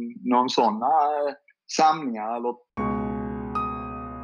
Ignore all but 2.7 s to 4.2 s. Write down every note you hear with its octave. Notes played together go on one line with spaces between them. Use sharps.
C#2 B2 G#3 C#6
D#6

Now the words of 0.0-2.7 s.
någon sådana uh, eh, samlingar eller